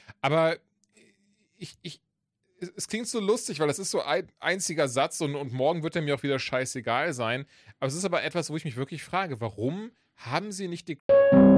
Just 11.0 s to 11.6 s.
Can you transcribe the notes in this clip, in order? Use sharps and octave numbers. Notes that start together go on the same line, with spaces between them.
C#5
E3 G3 C4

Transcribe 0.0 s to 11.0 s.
Aber ich, ich, es, klingt so lustig, weil das ist so ein einziger Satz und, und morgen wird er mir auch wieder scheißegal sein. Aber es ist aber etwas, wo ich mich wirklich frage, warum haben sie nicht Dick